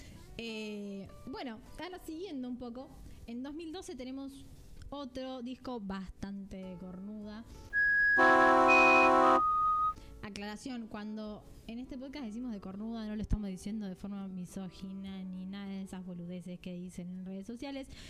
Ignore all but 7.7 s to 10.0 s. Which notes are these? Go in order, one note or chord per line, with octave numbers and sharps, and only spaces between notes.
G#6
C4 E4 F#4
D#7
D#6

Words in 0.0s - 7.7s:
Eh, bueno, ahora siguiendo un poco, en 2012 tenemos otro disco bastante cornuda.